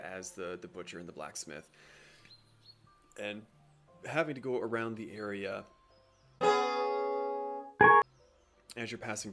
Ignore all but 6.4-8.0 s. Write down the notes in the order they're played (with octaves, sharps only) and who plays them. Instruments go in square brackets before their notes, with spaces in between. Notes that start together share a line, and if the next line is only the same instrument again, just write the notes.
[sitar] B3 C#4 G#4
[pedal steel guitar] G#4 A#4 C#6